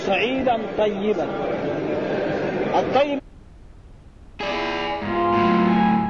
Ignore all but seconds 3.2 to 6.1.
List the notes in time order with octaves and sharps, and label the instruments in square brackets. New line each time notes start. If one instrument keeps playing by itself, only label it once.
[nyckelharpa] E4 [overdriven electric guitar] G#4 D5
[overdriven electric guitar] G#2 [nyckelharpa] B3 F4
[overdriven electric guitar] A2 F#3
[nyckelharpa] G#5